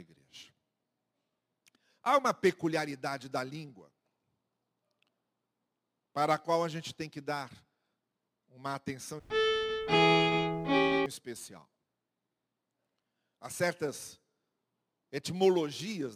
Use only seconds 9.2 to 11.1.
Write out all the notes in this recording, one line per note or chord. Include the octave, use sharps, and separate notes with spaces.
A4
E3 G#4
C#4 G4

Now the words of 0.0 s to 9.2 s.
igreja. Há uma peculiaridade da língua para a qual a gente tem que dar uma atenção